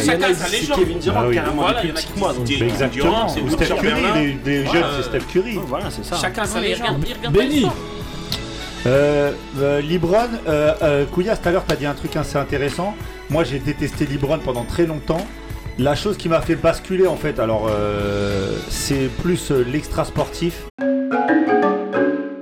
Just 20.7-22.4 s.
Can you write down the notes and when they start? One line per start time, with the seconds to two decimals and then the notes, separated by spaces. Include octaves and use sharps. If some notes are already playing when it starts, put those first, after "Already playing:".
20.79 C4 C#5
21.11 B3 A4 B4 F5 F#5 G#5
21.28 C#4 D#4 E4 A4 C5 D5
21.47 A#3 D4 G#4 F#5 G5
21.62 G3 D5 A5 D6
21.93 C#4 D4 F#4 A4 B4 C#5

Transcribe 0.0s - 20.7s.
Chacun sa légende. Kevin Durant Ah oui. carrément Moi. donc- c'est Steph Curry, les, jeunes, c'est Steph Curry. Voilà, c'est ça. Chacun sa légende. Benny. Euh, euh, Libron, euh, Couillas, tout à l'heure, t'as dit un truc assez intéressant. Moi, j'ai détesté Libron pendant très longtemps. La chose qui m'a fait basculer, en fait, alors, euh, c'est plus euh, l'extra sportif,